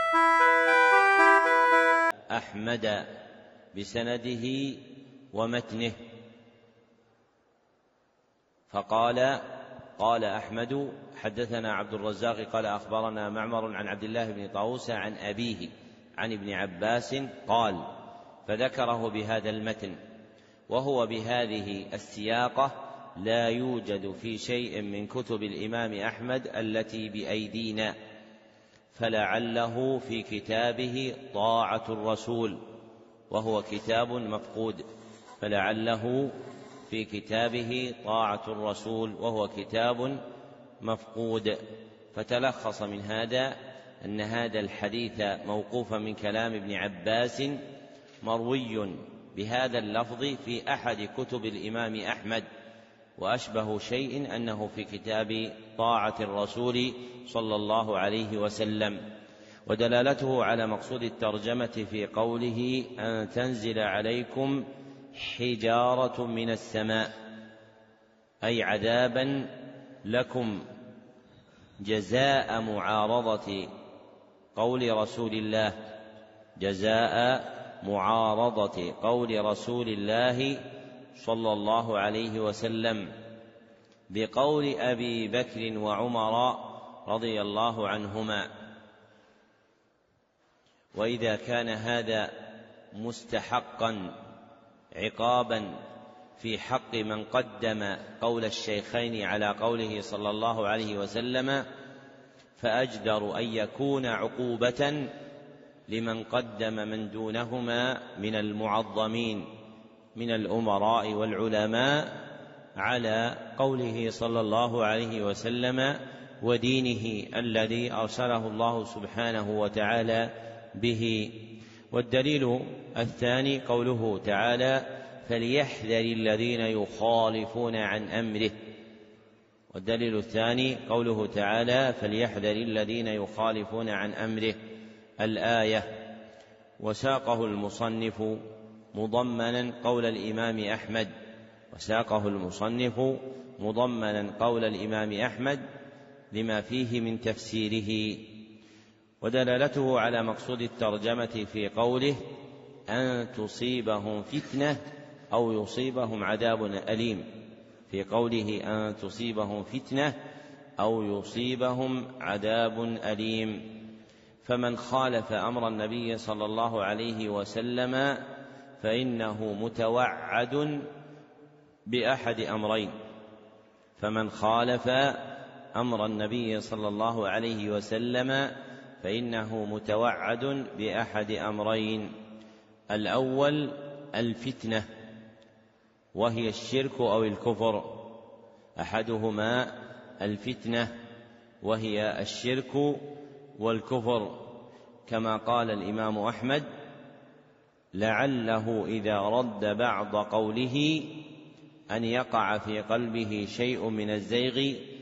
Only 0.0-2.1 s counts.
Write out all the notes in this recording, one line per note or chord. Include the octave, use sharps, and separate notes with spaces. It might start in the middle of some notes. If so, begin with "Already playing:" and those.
Already playing: E5
E4
B4
G5
G4
E4
B4
E4